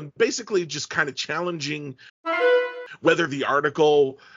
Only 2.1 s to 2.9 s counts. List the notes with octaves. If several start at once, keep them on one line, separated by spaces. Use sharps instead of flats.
E4
F4
B4